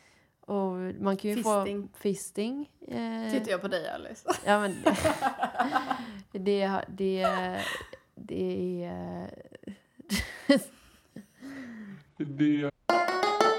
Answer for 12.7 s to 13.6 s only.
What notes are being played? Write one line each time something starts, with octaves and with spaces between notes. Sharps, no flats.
F4
F#4
G#4
A4